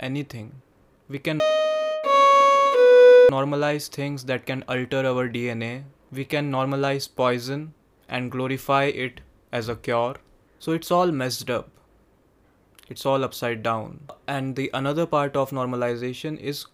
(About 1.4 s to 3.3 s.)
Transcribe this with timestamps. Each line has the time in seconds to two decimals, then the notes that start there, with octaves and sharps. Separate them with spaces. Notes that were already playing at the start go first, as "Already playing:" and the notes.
Already playing: D#5
2.06 C#5
2.76 B4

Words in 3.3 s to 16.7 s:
normalize things that can alter our DNA. We can normalize poison and glorify it as a cure. So it's all messed up It's all upside down. And the another part of normalization is